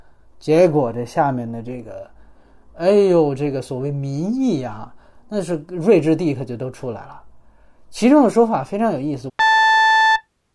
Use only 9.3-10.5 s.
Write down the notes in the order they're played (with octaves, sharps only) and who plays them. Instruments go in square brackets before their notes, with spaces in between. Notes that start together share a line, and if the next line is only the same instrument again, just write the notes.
[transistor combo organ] A5